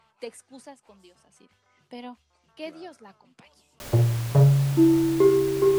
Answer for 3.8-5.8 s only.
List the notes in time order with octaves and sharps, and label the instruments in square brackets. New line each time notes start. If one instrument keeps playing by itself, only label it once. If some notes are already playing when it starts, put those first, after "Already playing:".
Already playing: [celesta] D5
[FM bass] A#2 [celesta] D5
[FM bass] C#3 [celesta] D5
[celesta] E4
G4
G4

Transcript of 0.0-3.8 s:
te excusas con Dios así. Pero que Claro. Dios la acompañe.